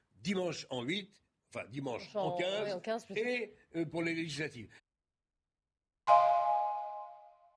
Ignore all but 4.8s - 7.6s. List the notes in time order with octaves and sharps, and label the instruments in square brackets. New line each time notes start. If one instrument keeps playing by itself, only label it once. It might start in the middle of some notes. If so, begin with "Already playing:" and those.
[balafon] D#5 F5 G#5 C6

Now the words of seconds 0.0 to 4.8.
dimanche en 8 enfin dimanche en, 15, et euh, pour les législatives.